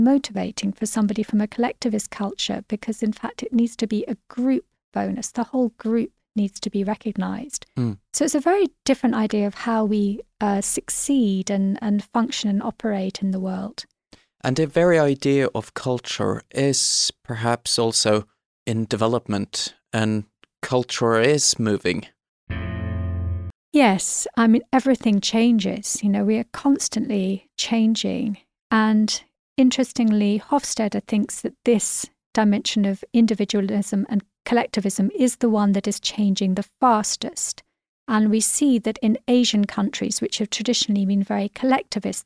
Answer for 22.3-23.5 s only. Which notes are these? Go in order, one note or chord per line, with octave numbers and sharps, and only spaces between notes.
F2 A2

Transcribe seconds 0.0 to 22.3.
motivating for somebody from a collectivist culture because, in fact, it needs to be a group bonus. The whole group needs to be recognized. Mm. So it's a very different idea of how we uh, succeed and, and function and operate in the world. And the very idea of culture is perhaps also in development, and culture is moving.